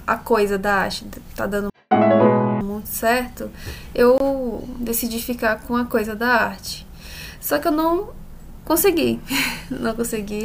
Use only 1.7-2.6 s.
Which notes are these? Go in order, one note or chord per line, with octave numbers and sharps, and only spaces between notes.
A2 G#3 F#5
E5
C#5
B2 G#3 B4